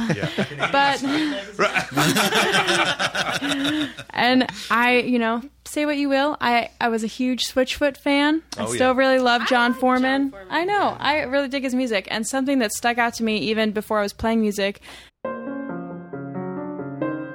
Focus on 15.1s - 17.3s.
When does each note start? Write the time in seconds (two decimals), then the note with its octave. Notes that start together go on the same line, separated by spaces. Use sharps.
15.25 A#3 C5
15.47 C#4
15.69 F3
15.91 F3
16.13 C#3
16.34 F#3
16.57 D4
16.79 C#3
17.01 D#3 C5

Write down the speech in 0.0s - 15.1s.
Yeah. But and I, you know, say what you will, I I was a huge Switchfoot fan. I Oh, still yeah. really love Jon like Foreman. Jon Foreman. I know. I really dig his music. And something that stuck out to me even before I was playing music,